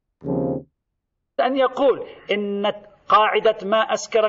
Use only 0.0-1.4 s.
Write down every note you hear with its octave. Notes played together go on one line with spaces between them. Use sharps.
D#2 C#3 F3 C4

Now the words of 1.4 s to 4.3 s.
أن يقول إن قاعدة ما أسكر